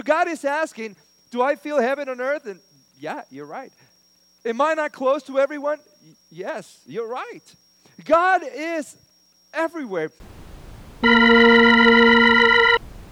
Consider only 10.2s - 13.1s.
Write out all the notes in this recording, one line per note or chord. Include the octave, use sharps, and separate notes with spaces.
A#3 A#4 B5